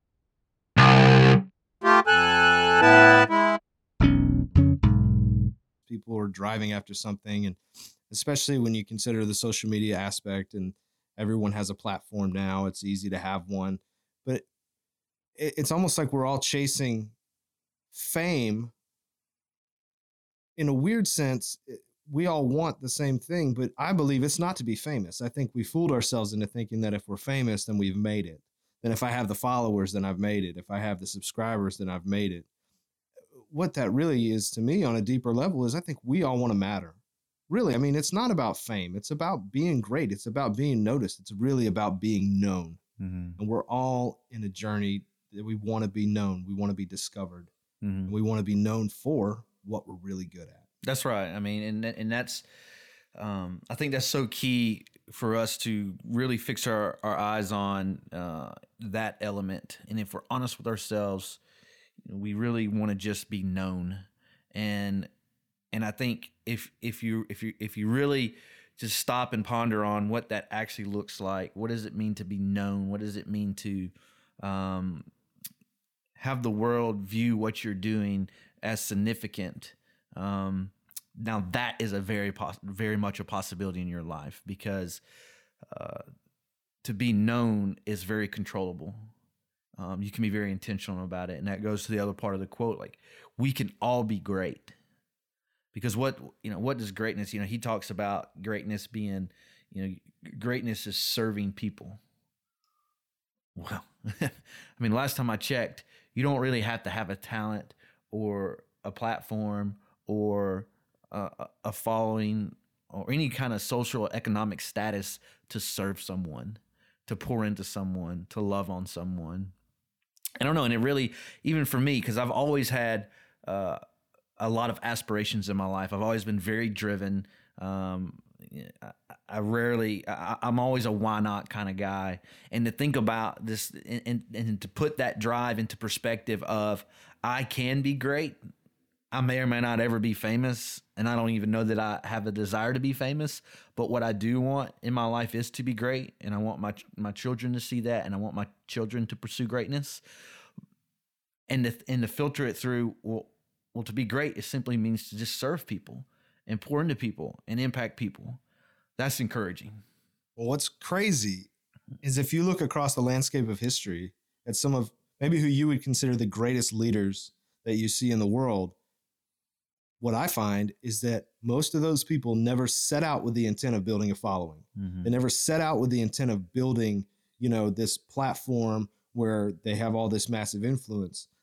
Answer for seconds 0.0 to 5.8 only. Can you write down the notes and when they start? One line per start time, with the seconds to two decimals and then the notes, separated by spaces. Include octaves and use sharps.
0.77 C2
1.84 A3 F4 G4
2.07 F2 A4 G#5 F#6
2.81 A2 B3 E4 B4 A5
3.30 G#3 E4
4.00 E1 B1 C#4
4.55 F2 C#3 C#4
4.83 B1 G#2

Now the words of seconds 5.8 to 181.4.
People are driving after something, and especially when you consider the social media aspect, and everyone has a platform now. It's easy to have one, but it, it's almost like we're all chasing fame. In a weird sense, we all want the same thing, but I believe it's not to be famous. I think we fooled ourselves into thinking that if we're famous, then we've made it then if I have the followers, then I've made it. If I have the subscribers, then I've made it. What that really is to me on a deeper level is I think we all want to matter. Really, I mean, it's not about fame. It's about being great. It's about being noticed. It's really about being known. Mm-hmm. And we're all in a journey that we want to be known. We want to be discovered. Mm-hmm. And we want to be known for what we're really good at. That's right. I mean, and and that's, um, I think that's so key for us to really fix our, our eyes on uh, that element. And if we're honest with ourselves, we really want to just be known. And and I think if if you if you if you really just stop and ponder on what that actually looks like, what does it mean to be known? What does it mean to um, have the world view what you're doing as significant? Um, now that is a very pos- very much a possibility in your life because uh, to be known is very controllable. Um, you can be very intentional about it, and that goes to the other part of the quote. Like we can all be great because what you know what does greatness you know he talks about greatness being you know greatness is serving people well i mean last time i checked you don't really have to have a talent or a platform or a, a- following or any kind of social economic status to serve someone to pour into someone to love on someone i don't know and it really even for me because i've always had uh, a lot of aspirations in my life. I've always been very driven. Um, I, I rarely, I, I'm always a why not kind of guy. And to think about this and, and, and to put that drive into perspective of I can be great. I may or may not ever be famous. And I don't even know that I have a desire to be famous. But what I do want in my life is to be great. And I want my, my children to see that. And I want my children to pursue greatness. And to, and to filter it through, well, well, to be great, it simply means to just serve people and pour into people and impact people. That's encouraging. Well, what's crazy is if you look across the landscape of history at some of maybe who you would consider the greatest leaders that you see in the world, what I find is that most of those people never set out with the intent of building a following. Mhm. They never set out with the intent of building, you know, this platform where they have all this massive influence.